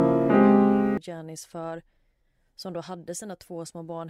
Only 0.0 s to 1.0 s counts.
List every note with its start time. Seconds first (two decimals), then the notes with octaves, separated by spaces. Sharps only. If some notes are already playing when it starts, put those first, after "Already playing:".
Already playing: C#3 F3 A#3 E4
0.30 G#3 C4 G4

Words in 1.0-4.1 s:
och Janice för, som då hade sina två små barn